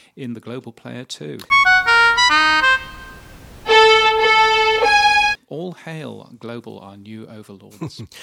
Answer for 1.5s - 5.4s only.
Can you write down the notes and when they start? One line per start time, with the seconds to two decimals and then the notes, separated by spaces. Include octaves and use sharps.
1.51 C#6
1.65 F#5
1.87 A#4
2.17 B5
2.30 D#4
2.62 C5
3.69 A4
4.19 A4
4.82 G#5